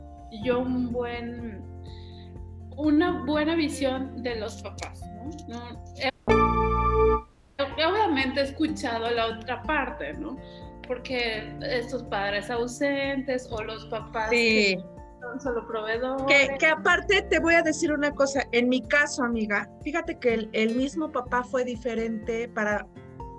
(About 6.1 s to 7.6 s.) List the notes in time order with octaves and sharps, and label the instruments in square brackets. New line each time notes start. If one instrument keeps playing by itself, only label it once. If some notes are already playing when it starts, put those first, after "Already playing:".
[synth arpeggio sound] A#1 A4 D6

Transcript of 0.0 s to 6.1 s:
yo un buen, una buena visión de los papás, ¿no?